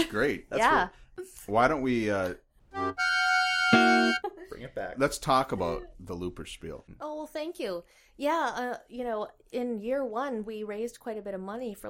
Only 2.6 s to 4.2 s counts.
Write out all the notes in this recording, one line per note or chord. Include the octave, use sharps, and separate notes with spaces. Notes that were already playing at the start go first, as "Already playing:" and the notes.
F#2 G4
F#5 F6 G6
A#3 E4 F#4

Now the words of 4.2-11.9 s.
Bring it back. let's talk about the Lupus Spiel? Oh, well, thank you. Yeah, uh, you know, in year one, we raised quite a bit of money for